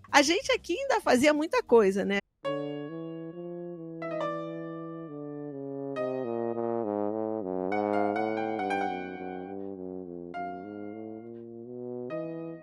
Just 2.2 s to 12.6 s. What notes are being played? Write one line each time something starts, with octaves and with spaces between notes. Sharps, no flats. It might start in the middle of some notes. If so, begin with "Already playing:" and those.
D3 C#5
E3
F3
E3
E5
D#5
D5
D3
C#3
C3 D#5
A#2
A#2
G#2
A2
F#2
G#2 F#5
F5
A2 F#5
G5
G2 F#5
G5
F#5
F#2
F#2
G2
F#2
F2
F#2 F5
G#2
A2
A#2
B2
E3 D#5